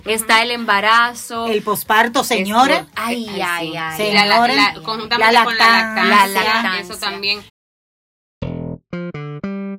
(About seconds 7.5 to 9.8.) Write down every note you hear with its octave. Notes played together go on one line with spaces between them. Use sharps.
E1
F3
D3
G3